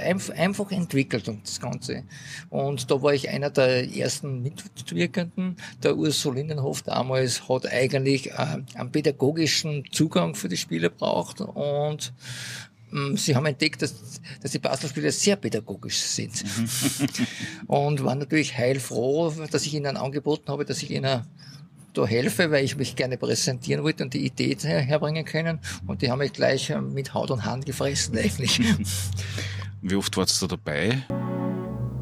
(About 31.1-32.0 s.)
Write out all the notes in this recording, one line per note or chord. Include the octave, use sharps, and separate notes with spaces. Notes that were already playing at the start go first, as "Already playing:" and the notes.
Already playing: B2 F#3 A3 C#4
C2 B2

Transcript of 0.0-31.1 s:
einfach entwickelt und das Ganze. Und da war ich einer der ersten Mitwirkenden. Der Ursulinenhof damals hat eigentlich äh, einen pädagogischen Zugang für die Spieler braucht und sie haben entdeckt, dass, dass die Bastelspiele sehr pädagogisch sind. und waren natürlich heilfroh, dass ich ihnen angeboten habe, dass ich ihnen da helfe, weil ich mich gerne präsentieren wollte und die Idee herbringen können. Und die haben mich gleich mit Haut und Hand gefressen eigentlich. Wie oft warst du da dabei